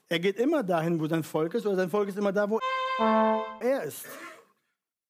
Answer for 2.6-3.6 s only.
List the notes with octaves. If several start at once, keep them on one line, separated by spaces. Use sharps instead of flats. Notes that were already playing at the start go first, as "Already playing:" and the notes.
Already playing: C5
A3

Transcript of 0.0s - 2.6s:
Er geht immer dahin, wo sein Volk ist, oder sein Volk ist immer da, wo